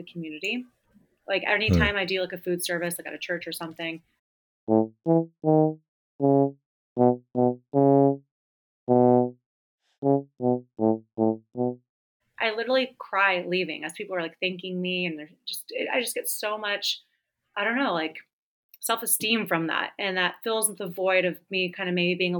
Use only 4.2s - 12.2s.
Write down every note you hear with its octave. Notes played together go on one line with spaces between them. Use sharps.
A2
E3
D#3
C#3
B2
B2
C#3
B2
C#3
B2
A2
A2
B2